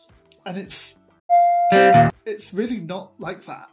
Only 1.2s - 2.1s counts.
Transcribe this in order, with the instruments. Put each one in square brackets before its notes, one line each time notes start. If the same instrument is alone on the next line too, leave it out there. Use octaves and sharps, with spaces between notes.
[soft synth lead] F5
[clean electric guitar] G3 C4
D#2 A#2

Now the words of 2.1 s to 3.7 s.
it's really not like that.